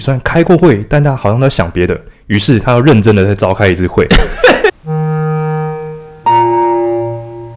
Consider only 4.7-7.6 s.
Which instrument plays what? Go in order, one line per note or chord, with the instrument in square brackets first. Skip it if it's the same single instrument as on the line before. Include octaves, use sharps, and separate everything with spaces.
[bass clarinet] D#3
[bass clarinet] A#2 [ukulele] A#5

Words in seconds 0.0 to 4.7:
虽然开过会，但大家好像都在想别的。”于是他要认真的再召开一次会。